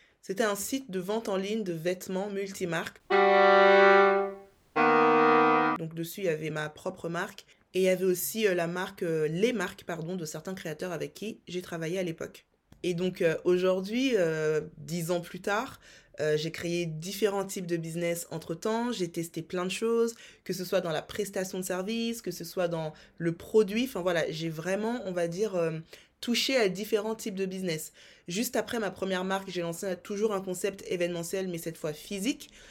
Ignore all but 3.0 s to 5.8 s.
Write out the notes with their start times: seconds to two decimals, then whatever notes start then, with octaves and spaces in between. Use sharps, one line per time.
3.11 G3 F#4
4.77 D#3 A#3 B3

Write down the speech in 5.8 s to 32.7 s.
Donc, dessus, il y avait ma propre marque et il y avait aussi euh, la marque, euh, les marques, pardon, de certains créateurs avec qui j'ai travaillé à l'époque. Et donc euh, aujourd'hui, dix ans plus tard, j'ai créé différents types de business entre temps. J'ai testé plein de choses, que ce soit dans la prestation de service, que ce soit dans le produit. Enfin voilà, j'ai vraiment, on va dire, touché à différents types de business. Juste après ma première marque, j'ai lancé toujours un concept événementiel, mais cette fois physique,